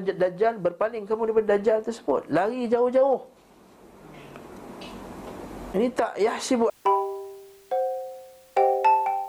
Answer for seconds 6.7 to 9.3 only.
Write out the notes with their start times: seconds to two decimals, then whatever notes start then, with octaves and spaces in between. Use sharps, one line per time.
6.85 G4 D#5 G5 B5
7.71 C5 F#5
8.56 G4 C5 D#5 F#5 G5
8.85 A5
9.06 G5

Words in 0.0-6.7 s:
Dajjal Berpaling kamu daripada Dajjal tersebut Lari jauh-jauh ini tak yahsibu